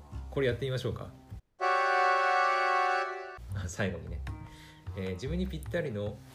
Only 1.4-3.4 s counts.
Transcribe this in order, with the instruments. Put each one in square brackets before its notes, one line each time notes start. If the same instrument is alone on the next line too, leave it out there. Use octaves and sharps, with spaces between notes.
[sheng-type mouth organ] F#4 G4 C#5 D5 E5 F#5